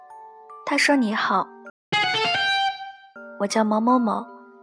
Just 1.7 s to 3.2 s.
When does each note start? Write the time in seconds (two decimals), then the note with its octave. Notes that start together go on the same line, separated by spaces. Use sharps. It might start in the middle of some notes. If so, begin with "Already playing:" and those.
1.94 G#4
2.04 F#5
2.14 A4
2.25 F5
2.35 G5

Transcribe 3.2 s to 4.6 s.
我叫某某某，